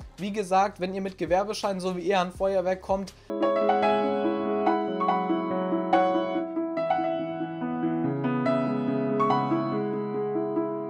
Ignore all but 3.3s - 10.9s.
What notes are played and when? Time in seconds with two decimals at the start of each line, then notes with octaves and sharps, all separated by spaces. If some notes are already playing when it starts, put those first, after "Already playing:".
Already playing: G#3 E4 C#5
3.40 E4 C#5
3.56 E5
3.61 G#3
3.69 F#5
3.82 G#3 E5 G#5
4.03 C#4
4.24 E4
4.45 G#3
4.66 E4 F#5 B5
4.88 F#3
5.00 C#6
5.08 F#3 F#5 B5
5.29 E4
5.50 F#3
5.72 E4
5.92 E4 C#5 F#5
6.14 E4
6.35 E4
6.56 E4
6.77 E3 E5
6.90 F#5
6.98 E3
7.04 E5
7.19 E3
7.40 E3
7.61 B3
7.83 E3
8.04 C#3
8.24 B3
8.45 C#3 E5
8.66 G#3
8.88 C#3
9.09 G#3
9.20 C#6
9.29 C#3 F#5 B5
9.51 E4
9.72 G#3
9.93 G#3
10.14 G#3
10.35 E4
10.56 E4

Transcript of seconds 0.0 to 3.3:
Wie gesagt, wenn ihr mit Gewerbeschein so wie er an Feuerwerk kommt,